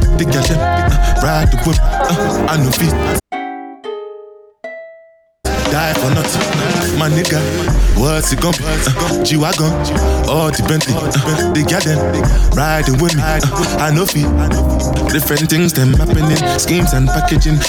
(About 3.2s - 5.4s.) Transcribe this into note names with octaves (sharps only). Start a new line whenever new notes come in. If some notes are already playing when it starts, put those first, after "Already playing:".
C#4 E4 G4 F#5
G#4 A4 D#5
E5